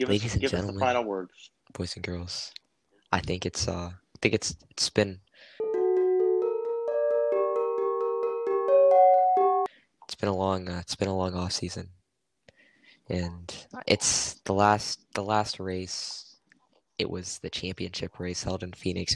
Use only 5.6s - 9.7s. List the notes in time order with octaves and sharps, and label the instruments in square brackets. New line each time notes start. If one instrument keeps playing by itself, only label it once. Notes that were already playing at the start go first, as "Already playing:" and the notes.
Already playing: [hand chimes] A4
F#4
F#4
A4
A#4
A#4
D5
A#4
G4
A#4
G4
A#4
A#4
G4
C#5
F#5
F#5
G4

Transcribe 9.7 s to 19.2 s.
it's been a long uh, it's been a long off season. And it's the last the last race it was the championship race held in Phoenix.